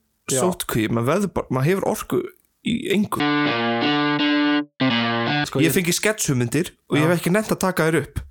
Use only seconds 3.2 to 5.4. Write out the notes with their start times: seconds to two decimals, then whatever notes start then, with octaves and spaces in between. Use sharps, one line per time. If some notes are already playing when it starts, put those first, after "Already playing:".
Already playing: D3
3.47 A#2
3.82 D3
4.19 D3
4.81 C3
4.91 A#2
5.27 D3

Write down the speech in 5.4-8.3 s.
Sko, Ég ég- fengi sketshumyndir og ég hef ekki nefnt að taka þér upp.